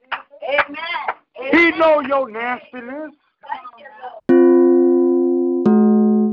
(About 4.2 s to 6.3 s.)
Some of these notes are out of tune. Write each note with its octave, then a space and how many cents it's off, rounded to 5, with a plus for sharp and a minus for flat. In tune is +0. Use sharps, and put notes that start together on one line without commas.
C4 +5 F4 +0
A3 -45 F#4 +0